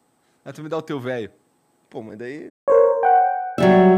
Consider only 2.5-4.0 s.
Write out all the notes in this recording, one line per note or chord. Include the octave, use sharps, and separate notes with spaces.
A#4 C5 C#5
F#5 G5
F#3 G3 E5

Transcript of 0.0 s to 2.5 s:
Aí tu me dá o teu velho. Pô, mas daí.